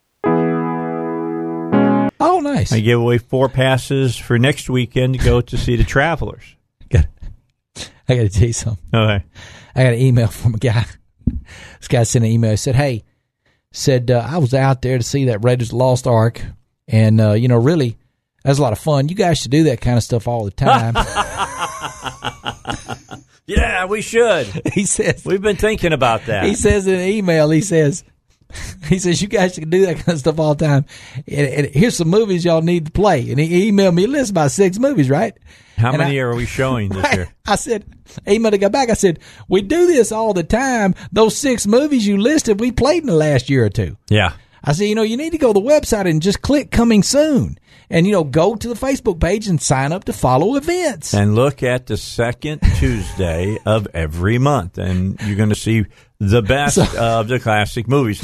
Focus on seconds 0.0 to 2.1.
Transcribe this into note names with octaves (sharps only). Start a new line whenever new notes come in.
E3 B3 E4 G#4
B2 G#3 C#4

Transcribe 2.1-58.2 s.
Oh, nice. I gave away four passes for next weekend to go to see the Travelers. Got- I got to tell you something. Okay. I got an email from a guy. This guy sent an email. He said, "Hey, said uh, I was out there to see that Raiders Lost Ark, and uh, you know, really, that was a lot of fun. You guys should do that kind of stuff all the time." Yeah, we should. he says. We've been thinking about that. He says in an email. He says. He says you guys can do that kind of stuff all the time. And, and here's some movies y'all need to play. And he emailed me a list about six movies, right? How and many I- are we showing this year? I said, email to go back. I said, we do this all the time. Those six movies you listed, we played in the last year or two. Yeah. I said, you know, you need to go to the website and just click coming soon. And, you know, go to the Facebook page and sign up to follow events. And look at the second Tuesday of every month, and you're going to see the best of the classic movies.